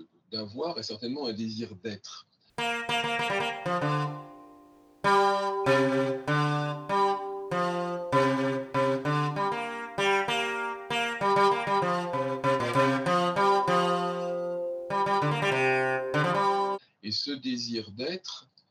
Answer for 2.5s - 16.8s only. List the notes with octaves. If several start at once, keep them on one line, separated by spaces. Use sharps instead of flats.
A#3
A#3
A#3
A#3
G3
A#3
F3
D3
G3
C3
D3
G3
F3
C3
C3
D3
G3
A#3
G3
A#3
A#3
G3
G3
A#3
G3
F3
C3
C3
A#2
C3
F3
G3
F3
G3
G3
D3
A#3
G3
C3
D3
F3
G3